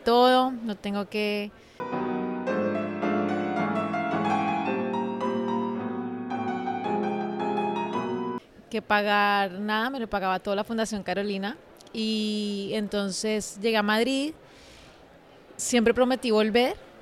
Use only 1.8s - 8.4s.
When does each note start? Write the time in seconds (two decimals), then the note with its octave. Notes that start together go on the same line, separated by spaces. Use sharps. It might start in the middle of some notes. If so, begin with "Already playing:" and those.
Already playing: G2 D#3 F#3 B3 A#4 B4
1.92 G2 D#3 F#3 B3
2.47 G#2 F3 A3 D4 C5
2.75 E5
3.02 G#2 F3 A3 D4 F5
3.29 F#5
3.56 G#2 E3 A3 C#4 F5
3.75 E5
3.93 F5
4.11 G#2 E3 A3 C#4 F#5
4.25 G#5
4.30 G5
4.48 G#5
4.65 A#2 G3 C4 A5
4.93 A#5
5.21 A#2 G3 C4 B5
5.48 A#5
5.75 A2 F#3 B3
6.30 A2 F#3 B3 G5
6.48 F#5
6.66 G5
6.84 C3 F3 G#3 G#5
7.03 G5
7.21 G5
7.39 C3 F3 G#3 G#5
7.57 G#5
7.76 A#5
7.93 B2 F#3 A#3 B5